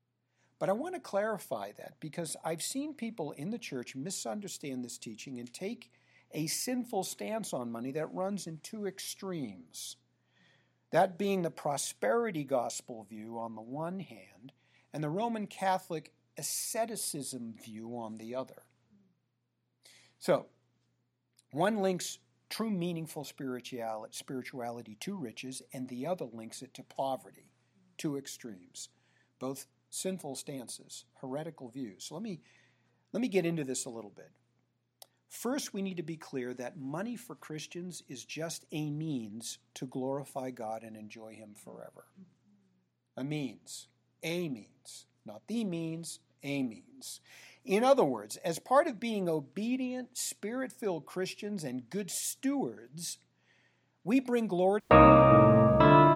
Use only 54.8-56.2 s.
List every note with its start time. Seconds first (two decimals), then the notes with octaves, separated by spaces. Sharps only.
54.91 C2 A#3 D#4 C#5 D#5 D6 D#6
55.28 A2
55.80 D3 E4 F4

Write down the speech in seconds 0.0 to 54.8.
But I want to clarify that because I've seen people in the church misunderstand this teaching and take a sinful stance on money that runs in two extremes. That being the prosperity gospel view on the one hand, and the Roman Catholic asceticism view on the other. So, one links true meaningful spirituality, spirituality to riches, and the other links it to poverty, two extremes, both sinful stances, heretical views. So let me, let me get into this a little bit. First, we need to be clear that money for Christians is just a means to glorify God and enjoy Him forever. A means, a means, not the means, a means. In other words, as part of being obedient, spirit filled Christians and good stewards, we bring glory